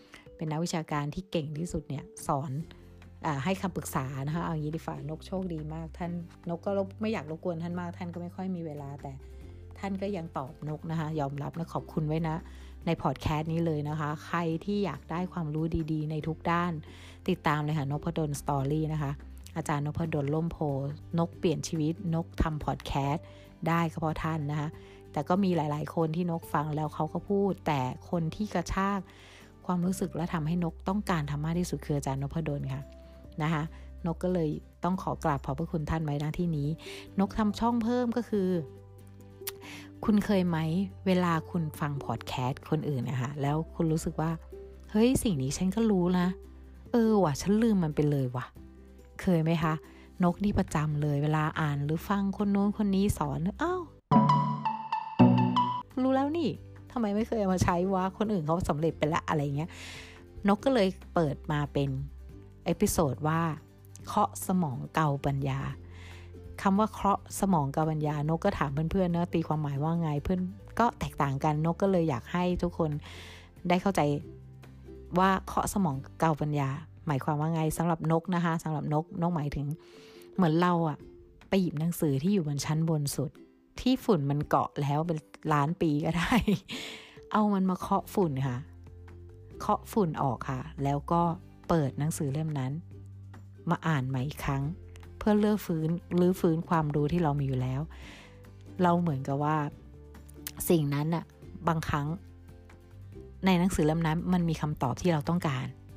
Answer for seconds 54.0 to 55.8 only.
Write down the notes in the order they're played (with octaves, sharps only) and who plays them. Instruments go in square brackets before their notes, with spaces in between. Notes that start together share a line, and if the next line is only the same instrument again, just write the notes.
[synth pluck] D3 F#3 A3 B5
B5
A5
A5
B2 F#3 B3 A5
A5
B5